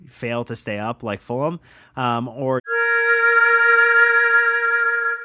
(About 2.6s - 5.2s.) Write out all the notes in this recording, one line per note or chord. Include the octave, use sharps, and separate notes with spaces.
A#4 F6 G#6